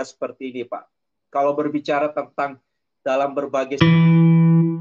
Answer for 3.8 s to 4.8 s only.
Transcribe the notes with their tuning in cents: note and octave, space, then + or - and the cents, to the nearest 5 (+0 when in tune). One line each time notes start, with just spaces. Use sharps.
E3 +0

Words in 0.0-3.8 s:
seperti ini Pak. Kalau berbicara tentang dalam berbagai